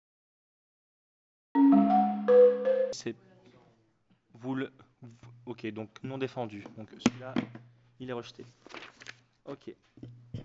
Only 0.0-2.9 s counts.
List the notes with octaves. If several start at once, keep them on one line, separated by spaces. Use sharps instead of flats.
C#4
G#3
F#5
B4
C5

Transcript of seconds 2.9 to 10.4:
c'est- Vous le. ok, donc non défendu. Donc celui-là, il est rejeté. Ok.